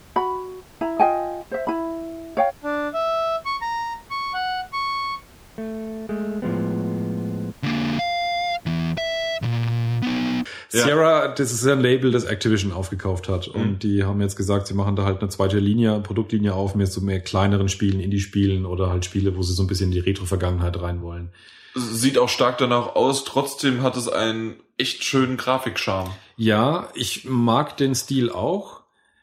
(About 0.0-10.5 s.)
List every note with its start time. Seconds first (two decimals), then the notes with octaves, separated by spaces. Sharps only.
0.16 F#4 B5
0.81 E4 A#5
0.99 F4 D#5 G5 G#5
1.51 C5 E5
1.67 E4 B5
2.37 C#5 F5 G5
2.64 D4
2.94 E5
3.45 C#6
3.62 A#5
4.11 C#6
4.34 F#5
4.73 C#6
5.58 A3
6.09 G#3 A3
6.42 A2 F3 G#3 B3
7.63 D3 A#3
7.99 F5
8.66 E2 E3
8.98 E5
9.42 B1 A#2
10.02 B3 D#4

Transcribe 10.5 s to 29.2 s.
Sierra, das ist ein Label, das Activision aufgekauft hat. Und mhm. die haben jetzt gesagt, sie machen da halt eine zweite Linie, Produktlinie auf, mehr so mehr kleineren Spielen, Indie-Spielen oder halt Spiele, wo sie so ein bisschen in die Retro-Vergangenheit rein wollen. Sieht auch stark danach aus, trotzdem hat es einen echt schönen Grafikcharme. Ja, ich mag den Stil auch.